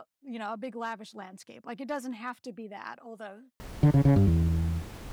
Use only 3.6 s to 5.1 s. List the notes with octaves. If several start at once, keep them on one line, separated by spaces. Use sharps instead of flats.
D3
C#3
C#3
G2
E2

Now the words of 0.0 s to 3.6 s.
you know a big lavish landscape like it doesn't have to be that although